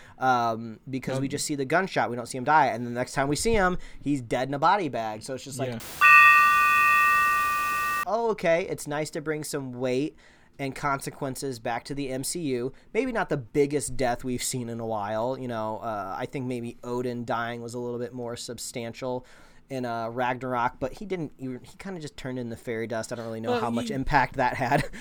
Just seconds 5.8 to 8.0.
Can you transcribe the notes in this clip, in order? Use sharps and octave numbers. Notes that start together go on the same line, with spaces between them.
D6 F#6 A#6 D#7 E7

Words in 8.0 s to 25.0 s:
oh, okay, it's nice to bring some weight and consequences back to the MCU. Maybe not the biggest death we've seen in a while. You know, uh, I think maybe Odin dying was a little bit more substantial in uh, Ragnarok, but he didn't. He, he kind of just turned into fairy dust. I don't really know Well, how much impact that had.